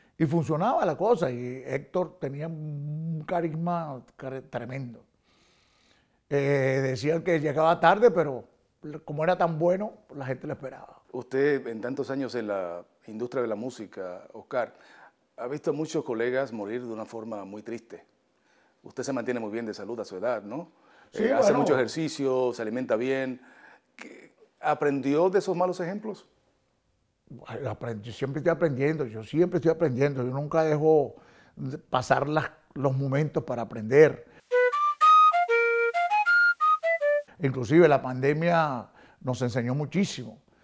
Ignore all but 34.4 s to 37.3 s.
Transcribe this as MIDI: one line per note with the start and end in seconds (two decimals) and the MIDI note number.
34.52 34.68 71
34.72 34.90 86
35.01 35.31 87
35.33 35.43 77
35.48 35.89 70
35.94 36.06 77
36.10 36.22 80
36.26 36.51 89
36.60 36.74 87
36.83 36.95 76
37.01 37.17 74